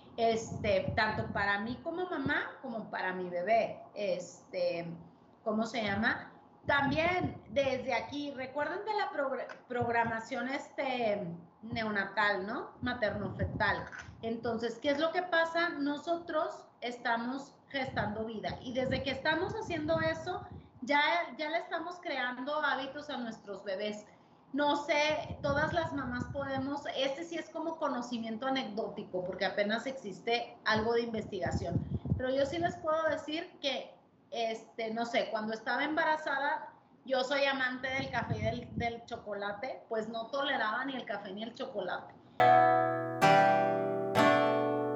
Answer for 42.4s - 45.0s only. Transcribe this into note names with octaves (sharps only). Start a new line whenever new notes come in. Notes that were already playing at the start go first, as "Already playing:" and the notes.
Already playing: B2 B3 E4
E3 G3 D4 G4
B2 A3 D4